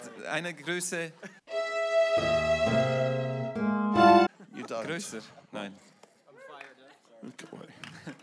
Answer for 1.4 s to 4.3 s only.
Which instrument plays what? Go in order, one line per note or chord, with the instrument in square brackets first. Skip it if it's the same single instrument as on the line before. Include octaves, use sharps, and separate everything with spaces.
[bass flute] G#4 [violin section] E5
[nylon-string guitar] D#2 D#5
C3 A#3 C4
[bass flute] G#3 [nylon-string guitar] A#3
[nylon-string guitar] G3 E4 [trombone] F4 [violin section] F#5 A5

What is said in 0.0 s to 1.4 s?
eine Größe